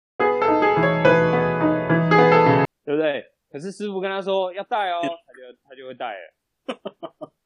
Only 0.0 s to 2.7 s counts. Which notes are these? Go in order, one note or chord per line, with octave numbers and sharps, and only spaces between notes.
B3 G#4
A4
D#4
G#4
E3
C#5
E3 B4
B3
D#4
E3
G#4
B3
A4
C#3